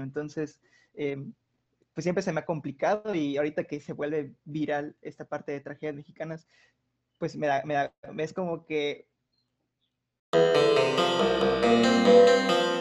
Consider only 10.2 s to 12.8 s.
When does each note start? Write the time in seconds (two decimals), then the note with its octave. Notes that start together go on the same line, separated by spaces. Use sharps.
10.33 E2
10.55 D3
10.77 C3
10.98 F3
11.20 C2
11.41 C2
11.63 A#2
11.84 C4
12.05 G2
12.27 C4
12.49 F3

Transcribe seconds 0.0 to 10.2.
Entonces, em, pues siempre se me ha complicado y ahorita que se vuelve viral esta parte de tragedias mexicanas, pues me da, me da, es como que,